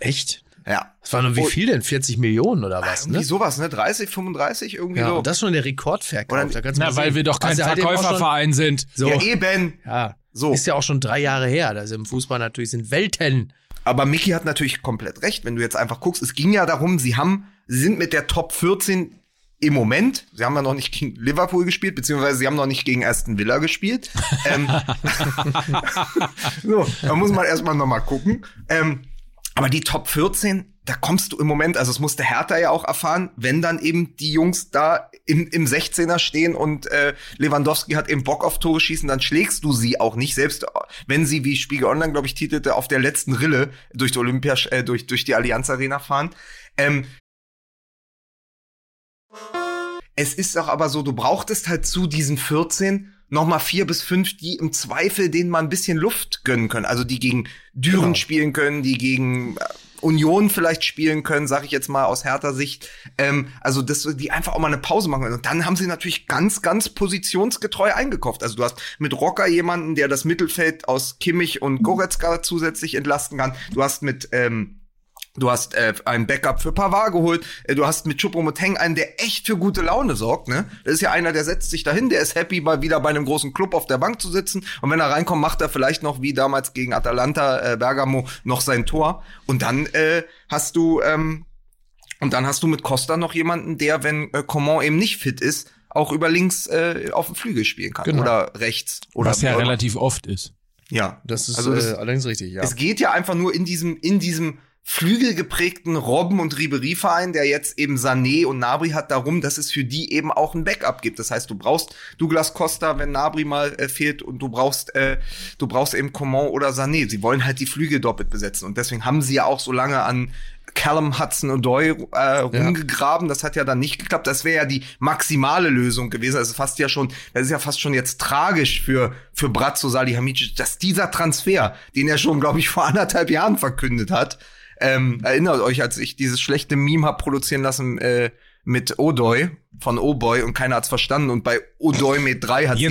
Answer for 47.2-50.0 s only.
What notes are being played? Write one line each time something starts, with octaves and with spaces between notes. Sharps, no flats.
G#3 A3 C5
F4 C#5 F6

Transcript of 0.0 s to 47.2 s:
Echt? Ja. Das war nur wie viel denn? 40 Millionen oder was, Irgendwie ne? sowas, ne? 30, 35, irgendwie Ja, so. und das ist schon der Rekordverkauf. Oder- Na, weil sehen. wir doch kein Also Verkäuferverein sind. So. Ja, eben. Ja, So. Ist ja auch schon drei Jahre her. Also im Fußball natürlich sind Welten. Aber Mickey hat natürlich komplett recht, wenn du jetzt einfach guckst. Es ging ja darum, sie haben, sie sind mit der Top 14 im Moment, sie haben ja noch nicht gegen Liverpool gespielt, beziehungsweise sie haben noch nicht gegen Aston Villa gespielt. ähm, so, da muss man erstmal nochmal gucken. Ähm, aber die Top 14, da kommst du im Moment, also es musste Hertha ja auch erfahren, wenn dann eben die Jungs da im, im 16er stehen und äh, Lewandowski hat eben Bock auf Tore schießen, dann schlägst du sie auch nicht, selbst wenn sie, wie Spiegel Online, glaube ich, titelte, auf der letzten Rille durch die Olympia, äh, durch, durch die Allianz Arena fahren. Ähm,